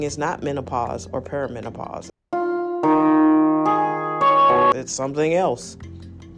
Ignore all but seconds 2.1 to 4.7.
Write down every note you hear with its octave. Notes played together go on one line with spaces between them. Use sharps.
F4
D#3
G#4
C#5
B2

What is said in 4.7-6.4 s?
it's something else.